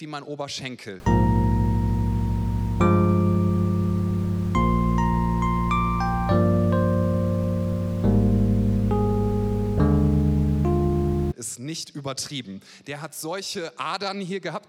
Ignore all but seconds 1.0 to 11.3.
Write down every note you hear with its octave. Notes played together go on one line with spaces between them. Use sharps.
A#1 G#2 F3 A#3 A#5
G2 F3 G#3 D6
A#1 A#2 F3 A#3 C6
A#5
C6
D6
G5
G2 F3 A#3 D5
C5
G#1 G#2 G3 A#3
G#4
D#2 D3 G#3
F4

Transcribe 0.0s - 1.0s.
wie mein Oberschenkel.